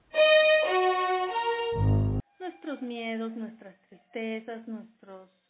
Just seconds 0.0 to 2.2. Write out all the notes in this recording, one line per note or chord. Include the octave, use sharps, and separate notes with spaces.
D#5
F#4
A#4
G#1